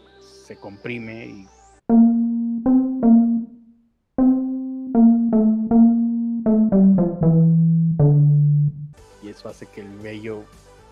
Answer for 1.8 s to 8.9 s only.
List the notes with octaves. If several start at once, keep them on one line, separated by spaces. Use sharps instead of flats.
A#3
C4
A#3
C4
A#3
A3
A#3
A3
G3
F3
E3
D3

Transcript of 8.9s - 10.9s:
eso hace que el vello